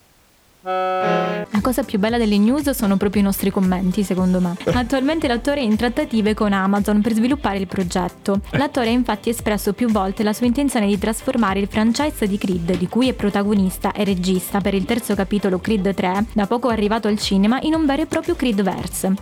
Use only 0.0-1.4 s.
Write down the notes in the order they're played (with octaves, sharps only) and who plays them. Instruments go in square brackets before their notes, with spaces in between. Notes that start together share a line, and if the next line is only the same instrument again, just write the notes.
[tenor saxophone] F#3
[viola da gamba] F3 G#3